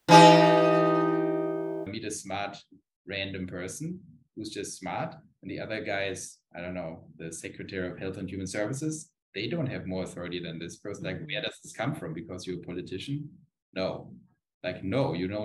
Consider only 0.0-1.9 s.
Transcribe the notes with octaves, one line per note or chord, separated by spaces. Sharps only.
E3 D#4 G4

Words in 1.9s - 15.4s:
meet a smart random person who's just smart, and the other guy is, I don't know, the Secretary of Health and Human Services, they don't have more authority than this person. Like, where does this come from? Because you're a politician? No. Like, no, you know